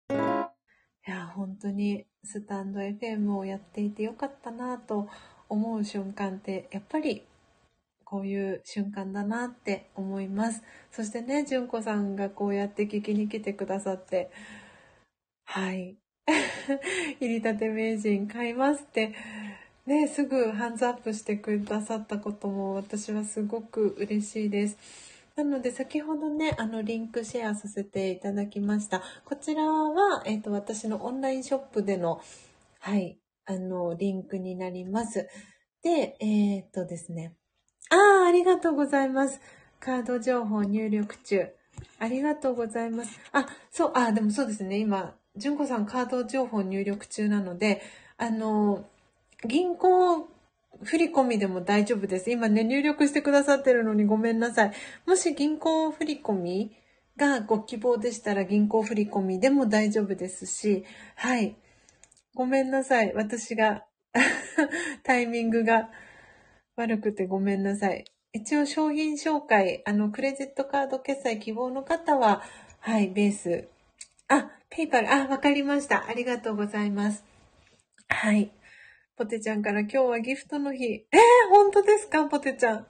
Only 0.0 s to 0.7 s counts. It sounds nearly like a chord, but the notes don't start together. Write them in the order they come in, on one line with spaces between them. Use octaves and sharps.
C#4 G#3 E4 B3 F4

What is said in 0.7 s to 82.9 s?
や、本当にスタンド FM をやっていてよかったなと 思う瞬間って、やっぱりこういう瞬間だなって思います。そしてね、純子さんがこうやって聞きに来てくださって、はい。入りたて名人買いますって、ね、すぐハンズアップしてくださったことも私はすごく嬉しいです。なので、先ほどね、あの、リンクシェアさせていただきました。こちらは、えっ、ー、と、私のオンラインショップでの、はい、あの、リンクになります。で、えっ、ー、とですね。ああ、ありがとうございます。カード情報入力中。ありがとうございます。あ、そう、あ、でもそうですね。今、純子さんカード情報入力中なので、あの、銀行振り込みでも大丈夫です。今ね、入力してくださってるのにごめんなさい。もし銀行振り込みがご希望でしたら銀行振り込みでも大丈夫ですし、はい。ごめんなさい。私がタイミングが悪くてごめんなさい。一応商品紹介、あの、クレジットカード決済希望の方は、はい、ベース。あ、ペイパル、あ、わかりました。ありがとうございます。はい。ポテちゃんから今日はギフトの日。えー、本当ですかポテちゃん。